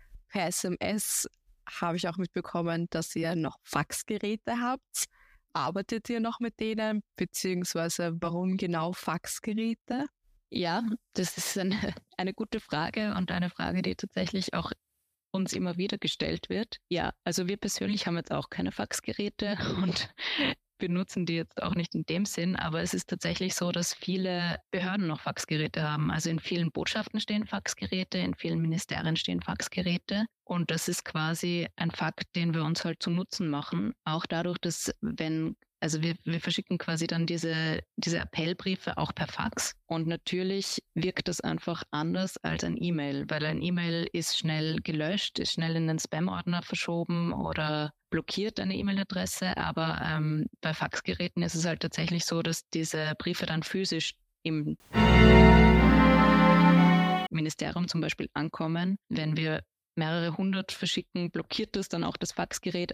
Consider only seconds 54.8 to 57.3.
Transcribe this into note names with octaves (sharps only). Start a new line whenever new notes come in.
B1 E3 A3 F#4 F5 A#5
F3 G#3 C4 D4
F#4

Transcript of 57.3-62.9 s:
Ministerium zum Beispiel ankommen. Wenn wir mehrere hundert verschicken, blockiert das dann auch das Faxgerät.